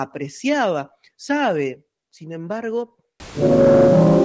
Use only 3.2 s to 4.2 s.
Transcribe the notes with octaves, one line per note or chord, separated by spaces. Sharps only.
A1 B2 D3 F4 C#5
E3 F3 G3 C#4 F4